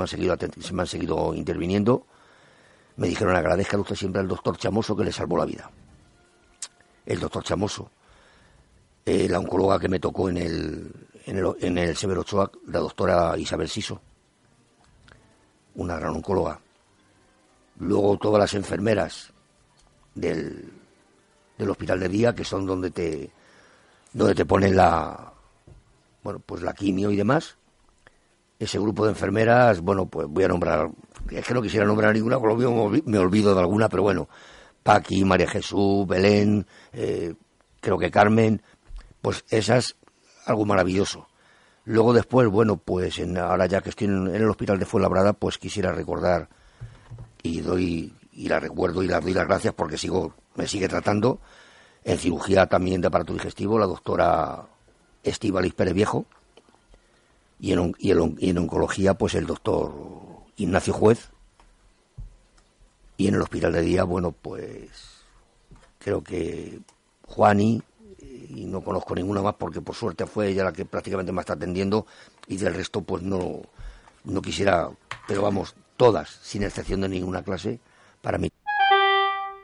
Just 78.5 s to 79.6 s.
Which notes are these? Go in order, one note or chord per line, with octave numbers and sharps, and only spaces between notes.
G#5
G5
G4